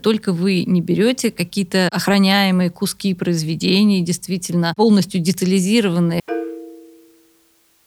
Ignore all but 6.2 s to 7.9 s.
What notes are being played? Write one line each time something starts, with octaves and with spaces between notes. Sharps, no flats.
E4 F4 A4 A#4 F5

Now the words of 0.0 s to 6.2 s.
только вы не берете какие-то охраняемые куски произведений, действительно полностью детализированные